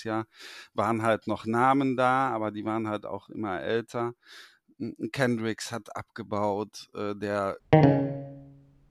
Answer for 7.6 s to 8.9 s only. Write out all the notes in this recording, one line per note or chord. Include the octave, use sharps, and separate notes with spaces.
D#3
C#3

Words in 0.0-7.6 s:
Jahr, waren halt noch Namen da, aber die waren halt auch immer älter. Kendricks hat abgebaut, äh, der